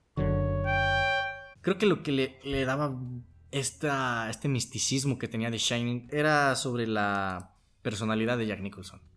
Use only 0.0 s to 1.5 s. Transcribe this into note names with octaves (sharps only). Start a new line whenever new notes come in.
F#1 F#2 D3 C#5
G5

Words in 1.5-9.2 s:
Creo que lo que le, le daba esta, este misticismo que tenía de Shining era sobre la personalidad de Jack Nicholson.